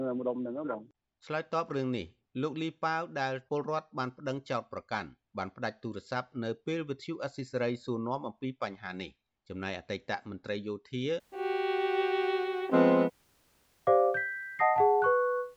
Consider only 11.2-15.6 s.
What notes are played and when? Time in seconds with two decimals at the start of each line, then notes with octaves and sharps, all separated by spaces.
11.34 F#4 G4
12.72 F3 G#3 B3 C4
13.87 G4 C5 D5 F5 D6
14.14 G6 B6
14.59 D#5 F#5 A5 D#6 A#6 C7
14.76 G#4 F#5 A5
15.02 B4 C#6 F#6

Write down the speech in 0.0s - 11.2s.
ម្ដុំហ្នឹងបងឆ្លើយតបរឿងនេះលោកលីប៉ាវដែលពលរដ្ឋបានប្តឹងចោតប្រកាន់បានផ្ដាច់ទូរស័ព្ទនៅពេលវិទ្យុអស៊ីសេរីសួរនាំអំពីបញ្ហានេះចំណែកអតីតមន្ត្រីយោធា